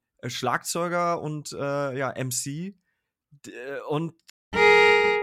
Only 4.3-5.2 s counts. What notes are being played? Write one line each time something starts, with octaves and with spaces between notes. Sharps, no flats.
G#4 A#4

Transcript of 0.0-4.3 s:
äh, Schlagzeuger und äh, ja, MC. Äh, Und